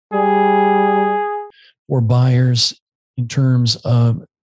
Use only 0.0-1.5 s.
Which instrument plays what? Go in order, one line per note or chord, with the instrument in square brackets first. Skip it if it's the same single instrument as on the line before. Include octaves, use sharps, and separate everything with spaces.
[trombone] G3 [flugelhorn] G#4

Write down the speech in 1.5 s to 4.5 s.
for buyers in terms of